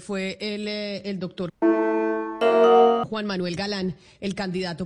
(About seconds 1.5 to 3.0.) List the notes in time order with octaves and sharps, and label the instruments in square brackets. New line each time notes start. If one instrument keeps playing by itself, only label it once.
[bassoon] A3 [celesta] E4
[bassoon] F#2 [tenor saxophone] A#3 [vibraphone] E5
[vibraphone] F#5 [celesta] D#6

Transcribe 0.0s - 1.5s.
fue el, eh, el doctor